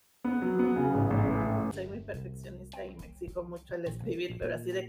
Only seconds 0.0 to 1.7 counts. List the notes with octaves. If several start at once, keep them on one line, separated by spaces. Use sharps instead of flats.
B3
F#3
B3
C#3
A1
A1
A2
A1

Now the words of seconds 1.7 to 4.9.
soy muy perfeccionista y me exijo mucho el escribir, pero así de